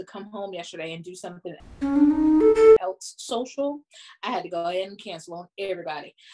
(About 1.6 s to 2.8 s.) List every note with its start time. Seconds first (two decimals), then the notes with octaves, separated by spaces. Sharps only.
1.81 C#4
1.96 D4
2.10 D#4
2.41 A4
2.55 A4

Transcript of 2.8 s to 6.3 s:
else social. I had to go ahead and cancel on everybody.